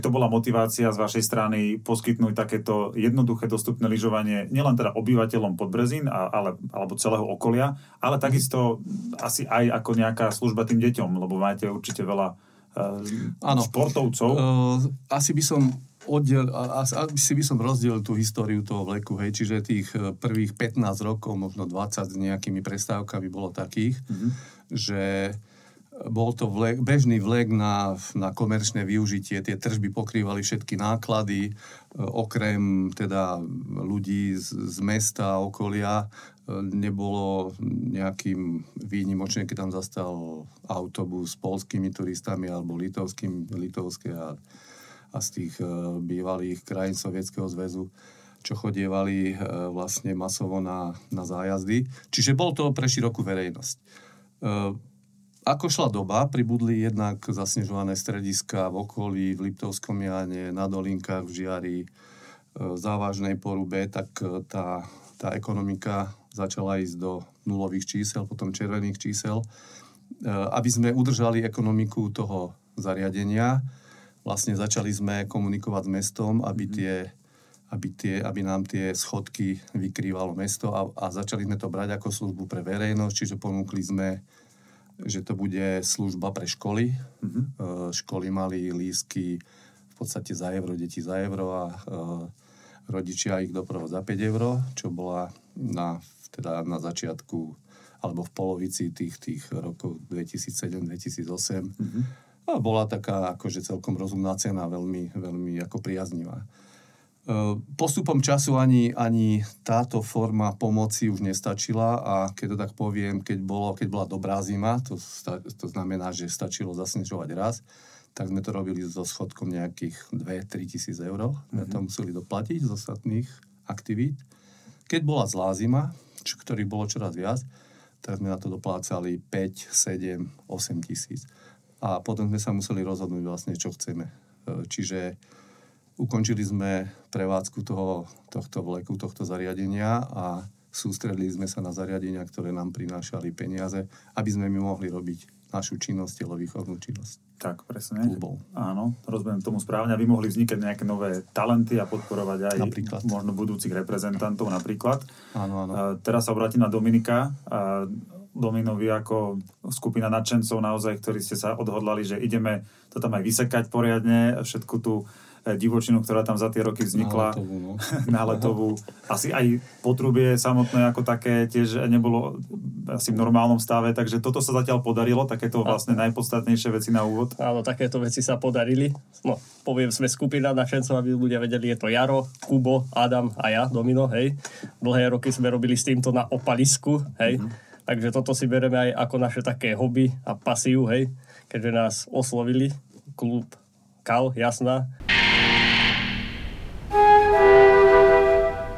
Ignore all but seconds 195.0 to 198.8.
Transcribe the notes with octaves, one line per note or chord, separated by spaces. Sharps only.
G2 A#2
G#4 G#5
G4 B4 E5
E5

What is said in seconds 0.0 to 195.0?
to bola motivácia z vašej strany poskytnúť takéto jednoduché dostupné lyžovanie nielen teda obyvateľom Podbrezín, ale, alebo celého okolia, ale takisto asi aj ako nejaká služba tým deťom, lebo máte určite veľa ano. športovcov. Asi by som oddiel, asi by som rozdielil tú históriu toho vleku, hej, čiže tých e, prvých 15 rokov, možno 20 s nejakými prestávkami bolo takých, mm-hmm. že bol to vlek, bežný vlek na, na komerčné využitie, tie tržby pokrývali všetky náklady, e, okrem teda ľudí z, z mesta a okolia. E, nebolo nejakým výnimočným, keď tam zastal autobus s polskými turistami alebo litovským, litovské a, a z tých uh, bývalých krajín Sovietskeho zväzu čo chodievali vlastne masovo na, na zájazdy. Čiže bol to pre širokú verejnosť ako šla doba, pribudli jednak zasnežované strediska v okolí, v Liptovskom Jáne, na Dolinkách, v Žiari, e, v závažnej porube, tak e, tá, tá ekonomika začala ísť do nulových čísel, potom červených čísel. E, aby sme udržali ekonomiku toho zariadenia, vlastne začali sme komunikovať s mestom, aby, mhm. tie, aby, tie, aby nám tie schodky vykrývalo mesto a, a začali sme to brať ako službu pre verejnosť, čiže ponúkli sme že to bude služba pre školy. Mm-hmm. Školy mali lísky v podstate za euro, deti za euro a uh, rodičia ich doprovod za 5 euro, čo bola na, teda na začiatku alebo v polovici tých, tých rokov 2007-2008. Mm-hmm. A bola taká akože celkom rozumná cena, veľmi, veľmi ako priaznivá. Postupom času ani, ani táto forma pomoci už nestačila a keď to tak poviem, keď, bolo, keď bola dobrá zima, to, to znamená, že stačilo zasnežovať raz, tak sme to robili so schodkom nejakých 2-3 tisíc eur. Mm-hmm. to museli doplatiť z ostatných aktivít. Keď bola zlá zima, čo, ktorých bolo čoraz viac, tak sme na to doplácali 5, 7, 8 tisíc. A potom sme sa museli rozhodnúť vlastne, čo chceme. E, čiže Ukončili sme prevádzku toho, tohto vleku, tohto zariadenia a sústredili sme sa na zariadenia, ktoré nám prinášali peniaze, aby sme my mohli robiť našu činnosť, telovýchovnú činnosť. Tak, presne. Klubov. Áno, rozumiem tomu správne, aby mohli vznikať nejaké nové talenty a podporovať aj napríklad. možno budúcich reprezentantov napríklad. Áno, áno. teraz sa obratím na Dominika. Dominovi ako skupina nadšencov naozaj, ktorí ste sa odhodlali, že ideme to tam aj vysekať poriadne, všetku tú E, divočinu, ktorá tam za tie roky vznikla. Na letovú, no. Asi aj potrubie samotné ako také tiež nebolo asi v normálnom stave, takže toto sa zatiaľ podarilo, takéto vlastne najpodstatnejšie veci na úvod. Áno, takéto veci sa podarili. No, poviem, sme skupina načencov, aby ľudia vedeli, je to Jaro, Kubo, Adam a ja, Domino, hej. Dlhé roky sme robili s týmto na opalisku, hej. Mm-hmm. Takže toto si bereme aj ako naše také hobby a pasiu, hej. Keďže nás oslovili klub Kal, jasná.